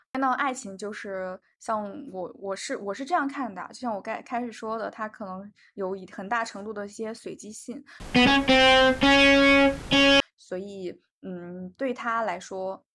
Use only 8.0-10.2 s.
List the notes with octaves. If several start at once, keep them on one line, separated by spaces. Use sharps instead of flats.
B3
C#4
C4
C#4
C#4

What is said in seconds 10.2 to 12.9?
所以，嗯，对他来说。